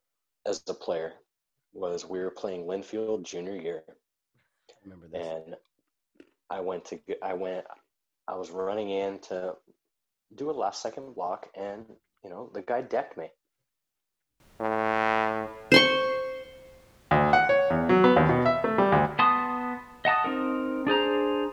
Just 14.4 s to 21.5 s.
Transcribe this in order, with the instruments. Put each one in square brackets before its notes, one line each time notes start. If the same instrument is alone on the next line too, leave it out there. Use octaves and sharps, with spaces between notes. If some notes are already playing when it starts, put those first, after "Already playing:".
[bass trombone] A2
[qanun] C5 C6 C#6
[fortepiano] D2
F#5
C#5
E2
F#3
B3
D#2
B2
E5
A3
G3
D2
[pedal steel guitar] B3 A5 C6 D#6
D#5 F#5 A5 D#6
C4 D#4 A#4
D4 G#4 C5 A#5